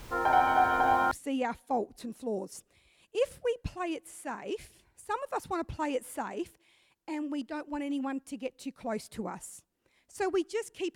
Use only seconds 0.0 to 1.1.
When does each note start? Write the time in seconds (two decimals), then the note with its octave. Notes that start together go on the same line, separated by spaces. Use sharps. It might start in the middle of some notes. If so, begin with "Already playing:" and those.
0.10 C4 F4 A#4
0.25 G5
0.33 F#5
0.56 F#5
0.80 G5